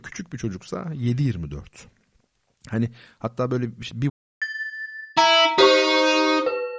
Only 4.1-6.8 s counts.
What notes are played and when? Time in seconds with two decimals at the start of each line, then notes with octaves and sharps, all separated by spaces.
4.42 A6
5.17 E4 A#5
5.58 D#4 G4 C5 C#6
6.46 B4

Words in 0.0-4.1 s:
küçük bir çocuksa 7-24. Hani hatta böyle işte bir